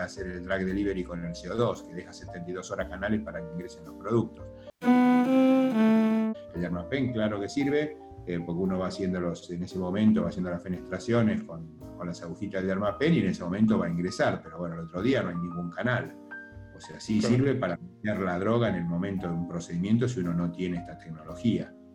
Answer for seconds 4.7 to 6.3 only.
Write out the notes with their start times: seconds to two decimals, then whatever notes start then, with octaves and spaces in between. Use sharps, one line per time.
4.84 B3
5.29 C4
5.75 A3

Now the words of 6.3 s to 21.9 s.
El Dermapen, claro que sirve, eh, porque uno va haciéndolos en ese momento, va haciendo las fenestraciones con, las agujitas del Dermapen y en ese momento va a ingresar, pero bueno, el otro día no hay ningún canal. O sea, sí sirve para meter la droga en el momento de un procedimiento si uno no tiene esta tecnología